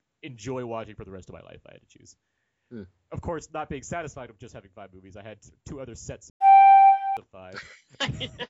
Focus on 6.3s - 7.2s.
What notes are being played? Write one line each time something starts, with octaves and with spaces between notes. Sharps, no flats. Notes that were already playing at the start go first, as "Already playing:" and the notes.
G5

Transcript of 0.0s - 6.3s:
enjoy watching for the rest of my life. if I had to choose. Hmm. Of course, not being satisfied with just having five movies, I had two other sets